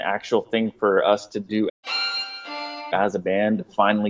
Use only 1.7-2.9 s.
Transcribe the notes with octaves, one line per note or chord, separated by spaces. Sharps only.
G5 F6
D4 F5